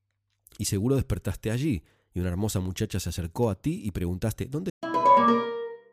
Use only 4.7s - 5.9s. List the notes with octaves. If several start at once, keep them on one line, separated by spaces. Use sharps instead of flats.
E4
B4
C#5
A#3
A#4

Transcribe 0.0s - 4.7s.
Y seguro despertaste allí, y una hermosa muchacha se acercó a ti y preguntaste ¿Dónde